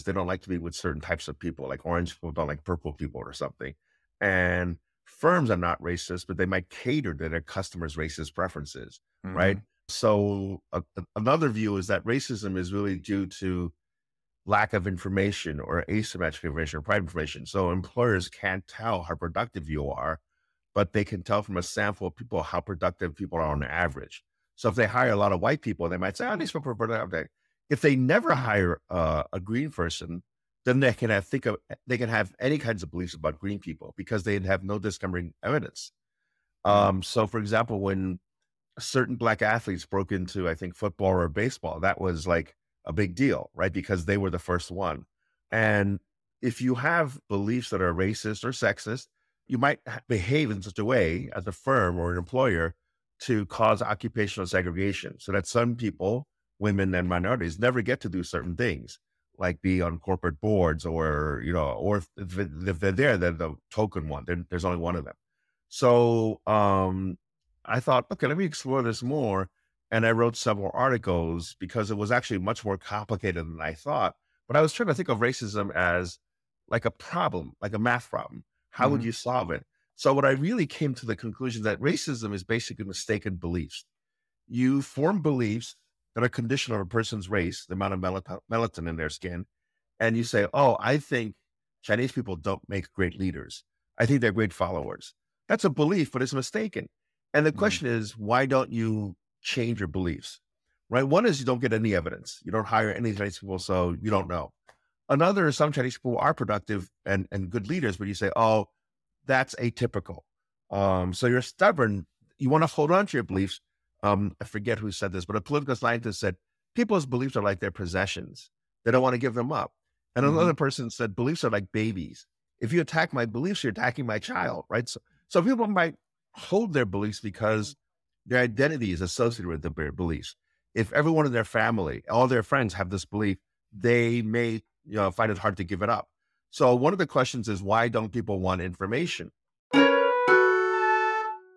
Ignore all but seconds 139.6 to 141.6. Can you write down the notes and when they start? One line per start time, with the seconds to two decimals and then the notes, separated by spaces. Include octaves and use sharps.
139.73 C#4 A#4 B4 C#5
140.28 F#4 A4
140.72 A5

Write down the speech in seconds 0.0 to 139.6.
They don't like to be with certain types of people, like orange people don't like purple people or something. And firms are not racist, but they might cater to their customers' racist preferences, mm-hmm. right? So uh, another view is that racism is really due to lack of information or asymmetric information or private information. So employers can't tell how productive you are, but they can tell from a sample of people how productive people are on average. So if they hire a lot of white people, they might say, "Oh, these people are productive." If they never hire uh, a green person, then they can have think of they can have any kinds of beliefs about green people because they have no discovering evidence. Mm-hmm. Um, so, for example, when certain black athletes broke into, I think, football or baseball, that was like a big deal, right? Because they were the first one. And if you have beliefs that are racist or sexist, you might behave in such a way as a firm or an employer to cause occupational segregation so that some people, women and minorities, never get to do certain things like be on corporate boards or you know or if, they're there they're the token one they're, there's only one of them so um i thought okay let me explore this more and i wrote several articles because it was actually much more complicated than i thought but i was trying to think of racism as like a problem like a math problem how mm-hmm. would you solve it so what i really came to the conclusion that racism is basically mistaken beliefs you form beliefs that are conditional on a person's race, the amount of melatonin in their skin, and you say, "Oh, I think Chinese people don't make great leaders. I think they're great followers." That's a belief, but it's mistaken. And the mm-hmm. question is, why don't you change your beliefs? Right? One is you don't get any evidence. You don't hire any Chinese people, so you don't know. Another is some Chinese people are productive and, and good leaders, but you say, oh, that's atypical. Um, so you're stubborn. You want to hold on to your beliefs, um, I forget who said this, but a political scientist said people's beliefs are like their possessions. They don't want to give them up. And mm-hmm. another person said beliefs are like babies. If you attack my beliefs, you're attacking my child, right? So, so people might hold their beliefs because their identity is associated with their beliefs. If everyone in their family, all their friends have this belief, they may you know, find it hard to give it up. So one of the questions is why don't people want information?